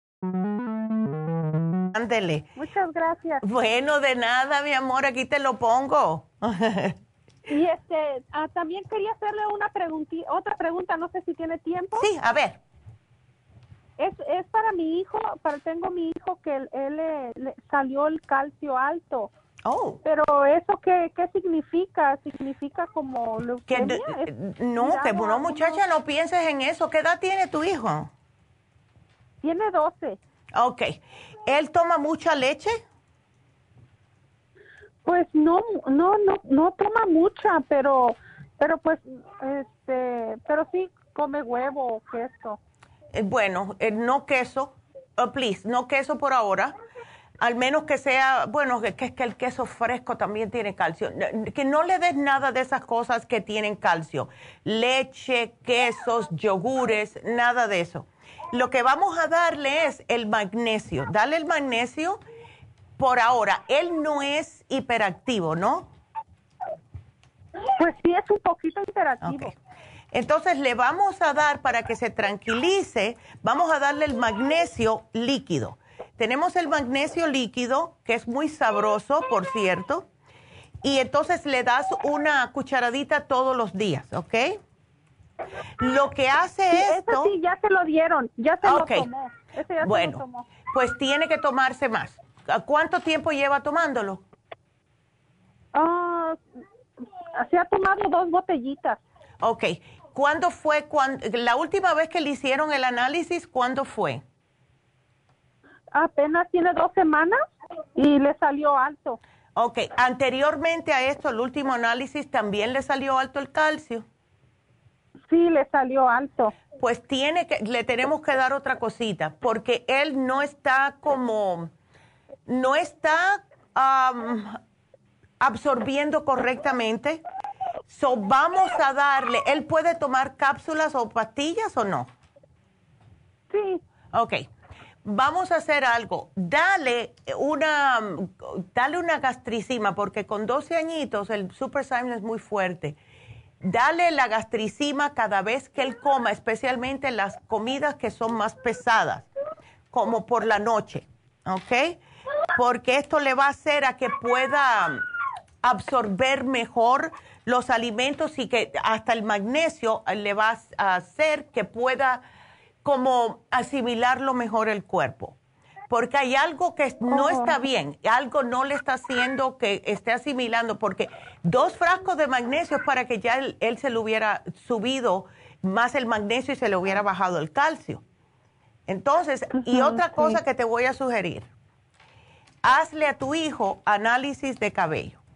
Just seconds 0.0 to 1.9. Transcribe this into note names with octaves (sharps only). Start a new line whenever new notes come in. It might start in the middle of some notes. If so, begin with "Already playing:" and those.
F#3
F#3
G#3
B3
A3
A3
C#3
D#3
E3
D#3
D#3
E3
F#3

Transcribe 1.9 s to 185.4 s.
Ándele. Muchas gracias. Bueno, de nada, mi amor, aquí te lo pongo. y este, ah, también quería hacerle una pregunta, otra pregunta, no sé si tiene tiempo. Sí, a ver. Es, es para mi hijo, para tengo mi hijo que él, le, salió el calcio alto. Oh. Pero eso qué, qué significa? Significa como que no, que bueno, muchacha, no pienses en eso. ¿Qué edad tiene tu hijo? Tiene 12. Ok. ¿Él toma mucha leche? Pues no, no, no, no toma mucha, pero, pero pues, este, pero sí come huevo o queso. Eh, bueno, eh, no queso, oh, please, no queso por ahora. Al menos que sea, bueno, que, que, que el queso fresco también tiene calcio. Que no le des nada de esas cosas que tienen calcio. Leche, quesos, yogures, nada de eso. Lo que vamos a darle es el magnesio. Dale el magnesio por ahora. Él no es hiperactivo, ¿no? Pues sí, es un poquito hiperactivo. Entonces le vamos a dar para que se tranquilice, vamos a darle el magnesio líquido. Tenemos el magnesio líquido, que es muy sabroso, por cierto, y entonces le das una cucharadita todos los días, ¿ok? Lo que hace esto... sí, ya se lo dieron, ya se lo tomó. bueno, pues tiene que tomarse más. ¿Cuánto tiempo lleva tomándolo? Ah, se ha tomado dos botellitas. Ok. ¿Cuándo fue? Cuando, la última vez que le hicieron el análisis, ¿cuándo fue? Apenas tiene dos semanas y le salió alto. Ok. Anteriormente a esto, el último análisis, ¿también le salió alto el calcio? Sí, le salió alto. Pues tiene que, le tenemos que dar otra cosita, porque él no está como, no está absorbiendo correctamente. So, vamos a darle, ¿él puede tomar cápsulas o pastillas o no? Sí. Ok. Vamos a hacer algo. Dale una, dale una gastricima, porque con 12 añitos el Super Simon es muy fuerte Dale la gastricima cada vez que él coma, especialmente las comidas que son más pesadas, como por la noche, ¿ok? Porque esto le va a hacer a que pueda absorber mejor los alimentos y que hasta el magnesio le va a hacer que pueda como asimilarlo mejor el cuerpo. Porque hay algo que no está bien, algo no le está haciendo que esté asimilando, porque dos frascos de magnesio es para que ya él, se le hubiera subido más el magnesio y se le hubiera bajado el calcio. Entonces, y otra cosa que te voy a sugerir, hazle a tu hijo análisis de cabello,